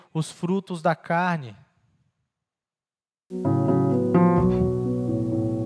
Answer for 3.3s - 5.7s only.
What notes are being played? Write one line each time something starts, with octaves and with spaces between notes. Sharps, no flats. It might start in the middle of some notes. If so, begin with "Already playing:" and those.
Already playing: F#3 B3
A2 C#3
C#3 F#3
B3
F3 B3
B1 F#3
B1
B3
A2
A2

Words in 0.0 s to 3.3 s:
os frutos da carne.